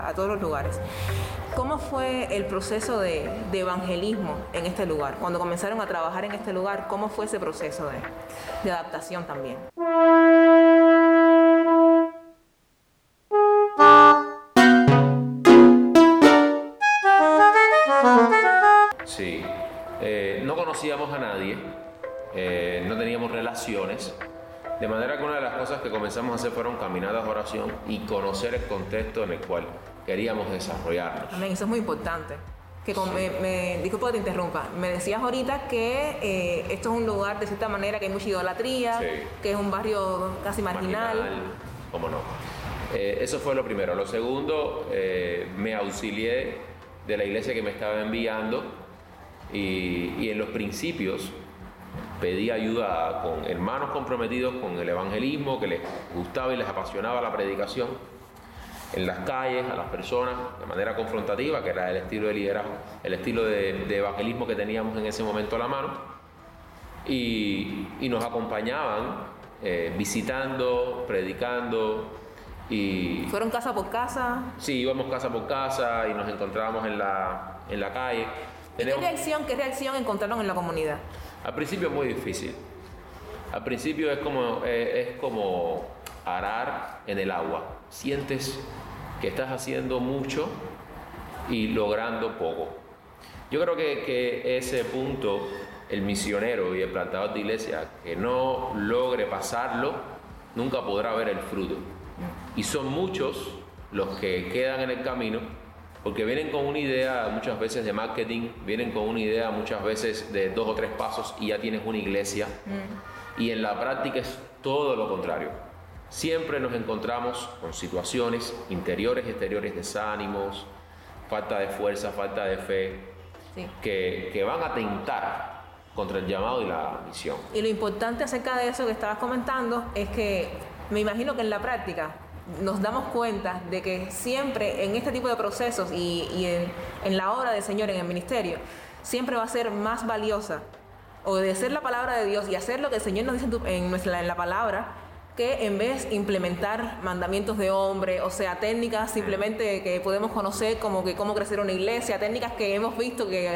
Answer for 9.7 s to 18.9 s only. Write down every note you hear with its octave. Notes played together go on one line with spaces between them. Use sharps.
E4
E4
G#4
D4 G#4
B3 F#4 F5 G6
C#3 B3
B3 C#4 F4 G#4
E4
D4 F#4 A4 A#4 D5
G#5
G4
D#4
G#4
A4
D#5
C#4
B3
A#3
A4
F#4
G#4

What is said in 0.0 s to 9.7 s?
los lugares. ¿Cómo fue el proceso de, de evangelismo en este lugar? Cuando comenzaron a trabajar en este lugar, ¿cómo fue ese proceso de, de adaptación también?